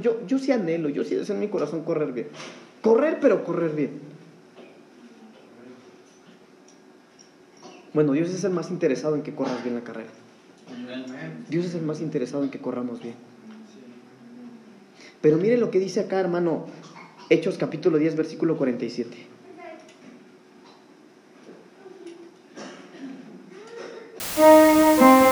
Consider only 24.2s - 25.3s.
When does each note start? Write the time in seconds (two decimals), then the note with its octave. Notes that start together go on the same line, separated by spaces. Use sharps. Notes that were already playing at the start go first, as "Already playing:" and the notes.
24.38 D#4
25.00 C4